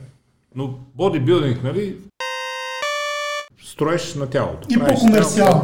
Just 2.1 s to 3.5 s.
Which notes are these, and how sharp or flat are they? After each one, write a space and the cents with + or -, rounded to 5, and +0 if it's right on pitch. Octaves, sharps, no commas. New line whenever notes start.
C5 -20 A#5 +0
D5 +0 C#6 +30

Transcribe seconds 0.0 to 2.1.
Но бодибилдинг, нали,